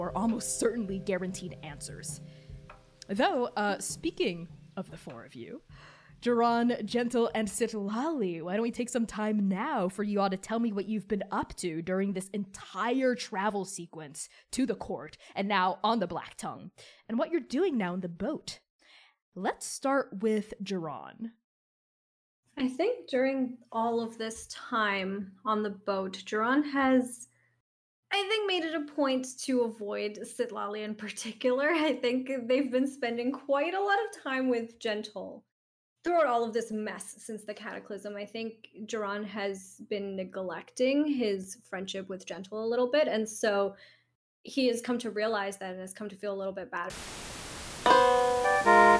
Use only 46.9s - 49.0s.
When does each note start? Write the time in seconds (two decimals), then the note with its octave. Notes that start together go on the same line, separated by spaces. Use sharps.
47.86 B3 C5
48.44 D5 G5
48.65 G#3 F4 A#4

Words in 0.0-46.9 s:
are almost certainly guaranteed answers. Though, uh, speaking of the four of you, Duran, Gentle, and Sitlali, why don't we take some time now for you all to tell me what you've been up to during this entire travel sequence to the court and now on the Black Tongue, and what you're doing now in the boat. Let's start with Duran. I think during all of this time on the boat, Duran has I think made it a point to avoid Sitlali in particular. I think they've been spending quite a lot of time with Gentle throughout all of this mess since the cataclysm. I think Duran has been neglecting his friendship with Gentle a little bit. And so he has come to realize that and has come to feel a little bit bad